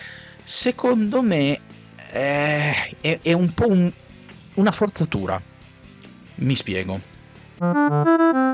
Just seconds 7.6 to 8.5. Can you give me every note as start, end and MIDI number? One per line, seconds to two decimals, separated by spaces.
7.61 7.73 53
7.74 7.86 62
7.89 8.01 50
8.05 8.14 64
8.18 8.31 64
8.33 8.51 60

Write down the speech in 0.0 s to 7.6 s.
secondo me è, è, è un po' un, una forzatura. Mi spiego.